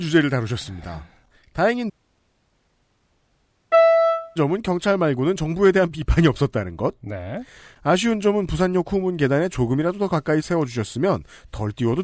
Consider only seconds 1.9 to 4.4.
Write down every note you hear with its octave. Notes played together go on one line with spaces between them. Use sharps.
E5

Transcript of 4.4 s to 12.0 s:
점은 경찰 말고는 정부에 대한 비판이 없었다는 것. 네. 아쉬운 점은 부산역 후문 계단에 조금이라도 더 가까이 세워주셨으면 덜 띄워도